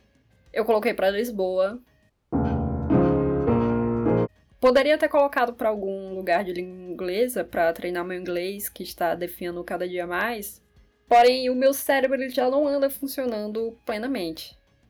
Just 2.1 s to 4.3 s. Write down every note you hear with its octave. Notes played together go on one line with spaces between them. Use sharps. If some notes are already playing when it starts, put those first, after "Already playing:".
F1 D#2 C#3
C#2 C#3 F3 G#3 D#4
A#1 A#2 A#3
A#2 F3 A#3 D#4 G#4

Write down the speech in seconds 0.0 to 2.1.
Eu coloquei para Lisboa.